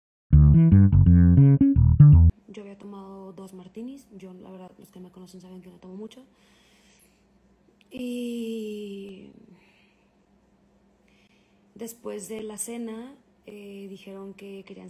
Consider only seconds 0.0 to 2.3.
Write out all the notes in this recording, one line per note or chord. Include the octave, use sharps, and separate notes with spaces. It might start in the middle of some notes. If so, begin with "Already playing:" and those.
D2
E3
G2
F#1
F2
C#3
C#4
D#1
D3
E2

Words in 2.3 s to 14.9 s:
yo había tomado dos martinis, yo la verdad los que me conocen saben que no tomo mucho. Y después de la cena eh, dijeron que querían